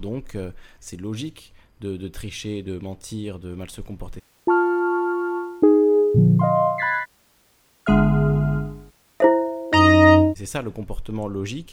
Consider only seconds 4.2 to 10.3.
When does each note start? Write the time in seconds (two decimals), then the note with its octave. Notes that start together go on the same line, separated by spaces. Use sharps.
4.47 F4 A5 C#6 F6
5.62 D#4 G#4
6.14 A#2 D3 F3
6.39 D#5 F5 C6
6.78 B5 F#6 G#6 A6 B6 C7
7.86 G1 D3 G#3 G#4 E5 F6
9.20 E4 C5 E5
9.73 F#2 D#4 D#5 A#5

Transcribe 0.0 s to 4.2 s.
Donc, euh, c'est logique de, tricher, de mentir, de mal se comporter.